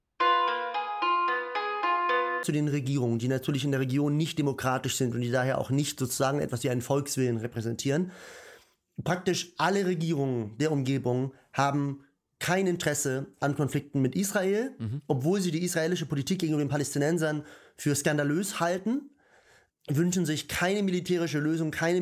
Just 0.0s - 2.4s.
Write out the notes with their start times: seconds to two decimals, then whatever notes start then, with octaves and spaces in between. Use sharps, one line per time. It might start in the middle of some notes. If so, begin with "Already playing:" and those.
0.20 F4 B4
0.48 A#3
0.74 G#4
1.02 F4
1.28 B3
1.55 G#4
1.83 F4
2.09 B3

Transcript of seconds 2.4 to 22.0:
zu den Regierungen, die natürlich in der Region nicht demokratisch sind und die daher auch nicht sozusagen etwas wie einen Volkswillen repräsentieren. Praktisch alle Regierungen der Umgebung haben kein Interesse an Konflikten mit Israel, mhm. obwohl sie die israelische Politik gegenüber den Palästinensern für skandalös halten, wünschen sich keine militärische Lösung, keine